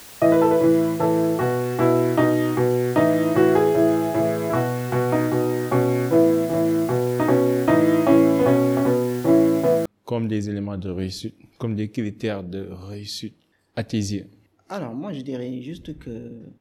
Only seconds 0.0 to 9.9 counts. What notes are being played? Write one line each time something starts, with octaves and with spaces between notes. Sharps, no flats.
A2 E3 D#5
B4
A4
B4
A2 E3
A2 E3 A4
B2 F#4
B2 E4
B2 D#4
B2
A2 E3 D#4
A2 E3 F#4
G#4
A2 E3
A2 E3
E4
B2 F#4
B2 F#4
D#4
B2
B2 C#4
A2 E3 B3
A2 E3
B2
D#4
B2 C#4
A2 E3 D#4
A2 E3 C#4
B3
B2 C#4
C#4
B2 B3
A2 E3 C#4
A2 E3 B3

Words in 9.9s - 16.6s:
comme des éléments de réussite, comme des critères de réussite à tes yeux? Alors moi je dirais juste que